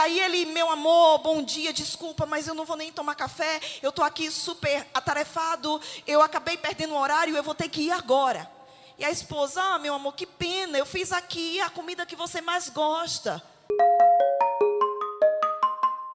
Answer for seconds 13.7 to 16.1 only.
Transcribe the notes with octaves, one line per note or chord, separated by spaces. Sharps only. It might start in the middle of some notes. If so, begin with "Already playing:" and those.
Already playing: G#4
F5
F5
C#5
A#5
G#4
C6
D#6
D#5
D#6
C6
C6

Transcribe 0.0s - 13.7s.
aí ele, meu amor, bom dia, desculpa, mas eu não vou nem tomar café, eu estou aqui super atarefado, eu acabei perdendo o horário, eu vou ter que ir agora. E a esposa, ah, meu amor, que pena, eu fiz aqui a comida que você mais gosta.